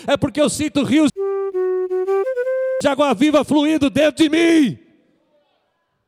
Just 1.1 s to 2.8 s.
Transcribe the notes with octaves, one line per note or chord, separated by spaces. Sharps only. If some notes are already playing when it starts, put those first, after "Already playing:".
G4
F#4
F#4
G4
C5
B4
C5